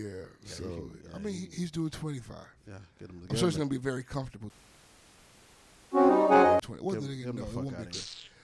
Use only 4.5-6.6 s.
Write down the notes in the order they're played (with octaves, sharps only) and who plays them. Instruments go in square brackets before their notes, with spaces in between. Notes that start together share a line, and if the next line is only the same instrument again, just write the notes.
[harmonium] C4 C#4 F#4
G3 D#4
F#3 C4 C#4 G#4 F#5 G#5
F#2 D#5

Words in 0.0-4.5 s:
yeah. so he- I mean, he, he's doing 25. Yeah, get him. I'm sure it's gonna be very comfortable.